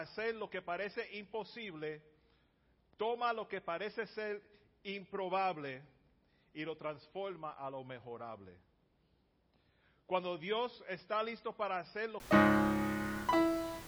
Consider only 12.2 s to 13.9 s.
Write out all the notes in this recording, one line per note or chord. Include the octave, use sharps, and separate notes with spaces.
C#2 G#2 D#5
E4 B5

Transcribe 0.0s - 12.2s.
hacer lo que parece imposible, toma lo que parece ser improbable y lo transforma a lo mejorable. Cuando Dios está listo para hacer lo